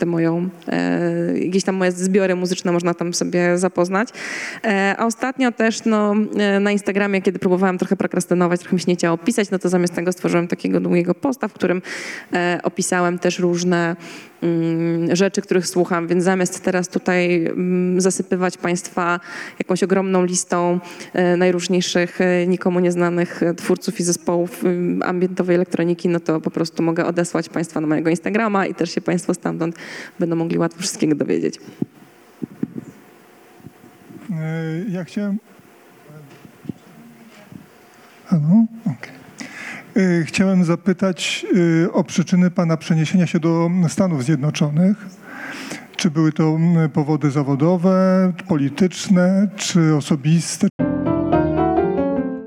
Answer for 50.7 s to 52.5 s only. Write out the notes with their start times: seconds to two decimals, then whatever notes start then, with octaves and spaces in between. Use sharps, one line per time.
50.79 F1 C4 D4
51.06 F1 D4 E4
51.31 D#2 D#4 F4
51.57 A3 E4 F#4
51.77 F4 G4
51.83 F#3
51.97 C#4
52.10 A3
52.16 C4